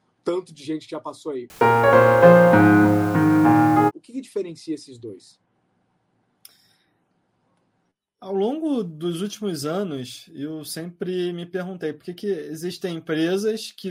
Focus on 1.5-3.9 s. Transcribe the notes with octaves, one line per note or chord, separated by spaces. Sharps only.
A#2 A#4
C#5
A#2 C5
F3 C5
G#2
G#2
D#3
A#2
A#2 G#4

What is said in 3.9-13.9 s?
O que, que diferencia esses dois? Ao longo dos últimos anos, eu sempre me perguntei por que, que existem empresas que